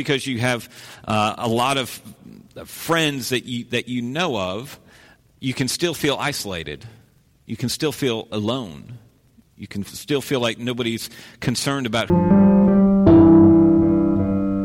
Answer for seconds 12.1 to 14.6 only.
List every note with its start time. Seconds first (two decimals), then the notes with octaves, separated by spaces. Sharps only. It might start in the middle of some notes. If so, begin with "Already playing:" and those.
Already playing: G2 F3
12.31 G3
12.68 G3
13.06 G2 E3
13.44 G2
13.82 G2
14.19 G2